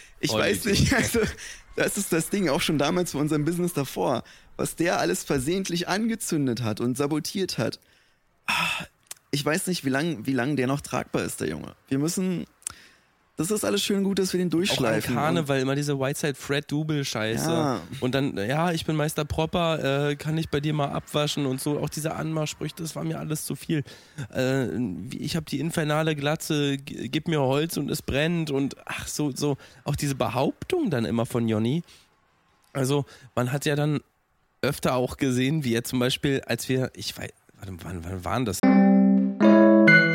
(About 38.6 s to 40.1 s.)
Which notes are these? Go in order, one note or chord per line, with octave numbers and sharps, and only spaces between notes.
G3 C4
G#3 E4 C#5
E3 F#6 C7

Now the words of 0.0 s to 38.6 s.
ich Oh, weiß nicht, also, das ist das Ding auch schon damals für unserem Business davor. Was der alles versehentlich angezündet hat und sabotiert hat. Ich weiß nicht, wie lang, wie lang der noch tragbar ist, der Junge. Wir müssen, das ist alles schön gut, dass wir den Auch durchschleifen. Karneval immer diese Whiteside Fred Double Scheiße. Ja. Und dann, ja, ich bin Meister Propper, äh, kann ich bei dir mal abwaschen und so. Auch diese Anmachsprüche, das war mir alles zu viel. Äh, ich habe die infernale Glatze, gib mir Holz und es brennt und ach so, so. Auch diese Behauptung dann immer von Jonny. Also, man hat ja dann öfter auch gesehen, wie er zum Beispiel, als wir, ich weiß, wann, wann waren das?